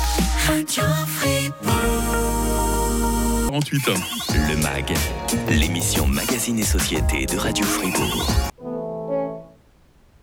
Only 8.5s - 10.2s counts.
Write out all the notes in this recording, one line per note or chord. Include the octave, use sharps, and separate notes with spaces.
C3 E3 A3 B3 B4
C#4 C#5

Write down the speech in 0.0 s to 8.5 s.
Le MAG, l'émission Magazine et Société de Radio Fribourg.